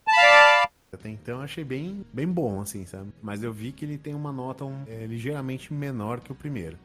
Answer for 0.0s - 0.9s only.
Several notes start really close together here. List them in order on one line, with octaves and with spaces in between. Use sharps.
A5 B5 F5 D5